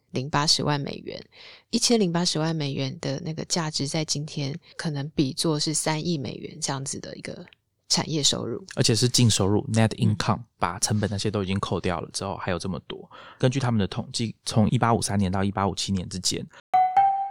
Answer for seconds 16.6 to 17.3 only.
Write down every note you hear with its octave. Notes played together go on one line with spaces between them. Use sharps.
F#5
G5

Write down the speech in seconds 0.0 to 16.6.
零八十万美元，一千零八十万美元的那个价值，在今天可能比作是三亿美元这样子的一个 产业收入，而且是净收入 （net income），把成本那些都已经扣掉了之后，还有这么多。根据他们的统计，从一八五三年到一八五七年之间，